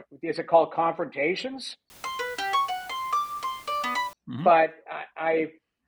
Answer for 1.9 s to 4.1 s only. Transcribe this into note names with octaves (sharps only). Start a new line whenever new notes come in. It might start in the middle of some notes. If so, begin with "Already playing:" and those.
C6
B4
G4
C#6
F#5
C6
D6
C6
D5
B3
B5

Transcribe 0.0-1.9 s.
is it called confrontations?